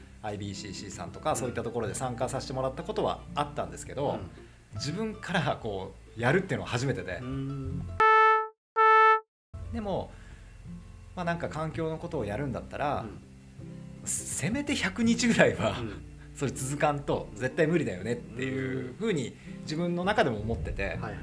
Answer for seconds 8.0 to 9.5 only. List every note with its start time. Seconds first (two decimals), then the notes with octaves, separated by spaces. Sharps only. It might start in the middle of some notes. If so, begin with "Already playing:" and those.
Already playing: A4
8.78 A4